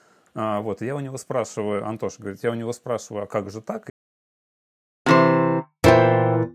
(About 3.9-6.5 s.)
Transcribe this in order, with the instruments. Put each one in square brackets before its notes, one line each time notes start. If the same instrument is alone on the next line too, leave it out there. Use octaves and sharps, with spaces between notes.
[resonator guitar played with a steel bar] C3 E3 C5
[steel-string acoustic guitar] A#2 E3 [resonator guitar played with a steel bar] E4 C5 G5